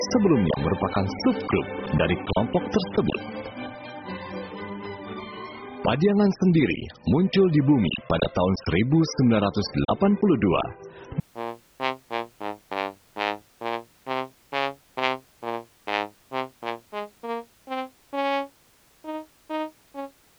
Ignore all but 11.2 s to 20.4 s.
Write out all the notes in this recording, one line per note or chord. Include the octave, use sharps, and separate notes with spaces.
A#2
C3
A#2
G#2
G2
G#2
A#2
C3
C#3
C3
A#2
G#2
C3
A#2
G#3
A#3
C4
C#4
D#4
D#4
C#4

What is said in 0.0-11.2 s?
sebelumnya merupakan subgrup dari kelompok tersebut. Padiangan sendiri muncul di bumi pada tahun 1982,